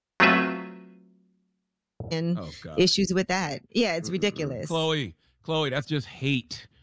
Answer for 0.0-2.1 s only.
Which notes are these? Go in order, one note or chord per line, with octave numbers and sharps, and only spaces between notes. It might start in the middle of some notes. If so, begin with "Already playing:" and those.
F#3 A3 C4 F4 B4 E5